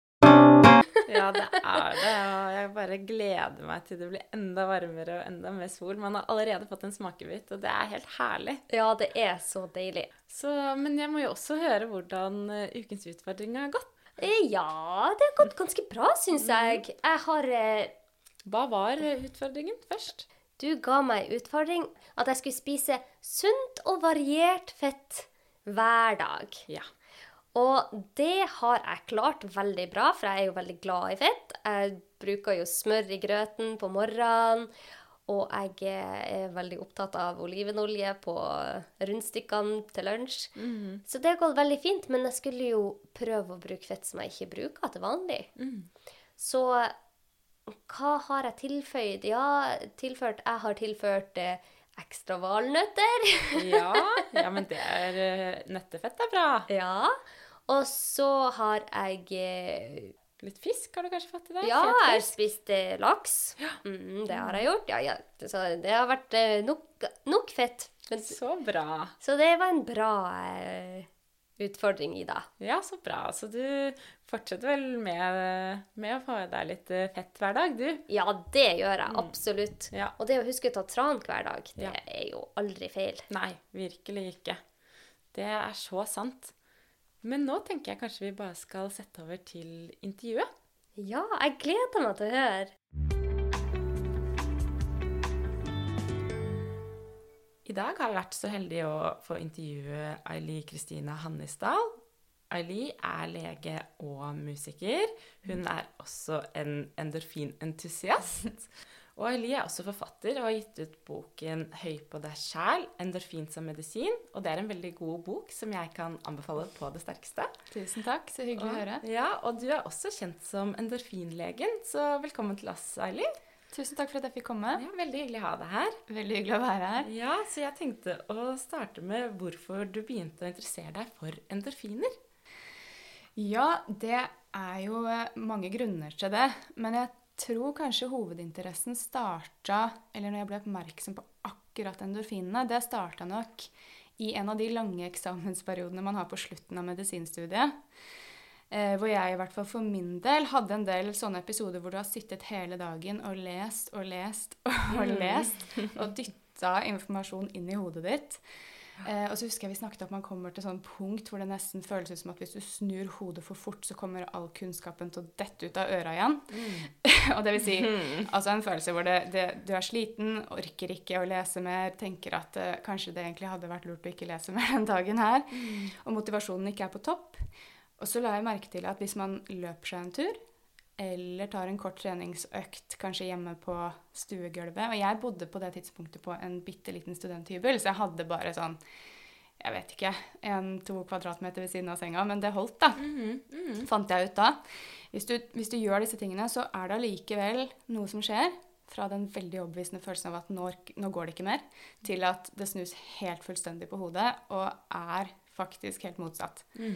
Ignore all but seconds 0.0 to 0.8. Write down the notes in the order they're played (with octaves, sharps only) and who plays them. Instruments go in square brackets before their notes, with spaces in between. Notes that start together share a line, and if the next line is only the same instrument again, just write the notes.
[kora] C3 C#4 [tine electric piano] D4
[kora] A#3 C#4 C5